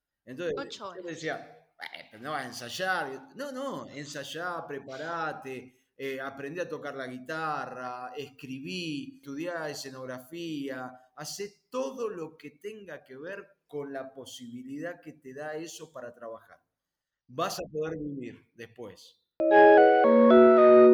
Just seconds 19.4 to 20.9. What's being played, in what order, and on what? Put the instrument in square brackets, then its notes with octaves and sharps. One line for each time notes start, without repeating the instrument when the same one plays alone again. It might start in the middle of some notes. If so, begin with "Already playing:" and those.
Already playing: [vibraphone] E4 C#5 D#5
[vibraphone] G#4 [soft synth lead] G#5
[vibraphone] B4 [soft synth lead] F#5
[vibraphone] A#3 [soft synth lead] C#5
[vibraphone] F#4 [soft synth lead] E5
[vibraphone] F#4 [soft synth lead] D#5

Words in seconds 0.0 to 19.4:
Entonces, Ocho yo le horas. decía, pero no vas a ensayar. No, no, ensayá, preparate, eh, aprendí a tocar la guitarra, escribí, estudiá escenografía, hace todo lo que tenga que ver con la posibilidad que te da eso para trabajar. Vas a poder vivir después,